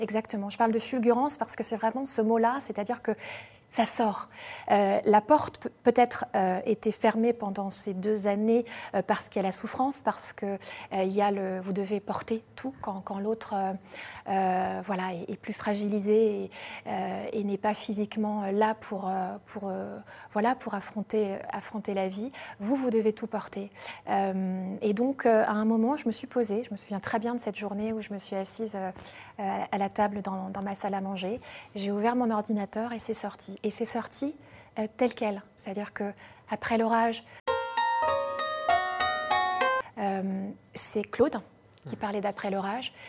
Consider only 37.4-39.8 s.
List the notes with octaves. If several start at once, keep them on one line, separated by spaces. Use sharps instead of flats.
A#4 C5
A#5
D#5
C#5 D#6
D#5
F#4 F5
D#5 F#5
F#4 G#5
C5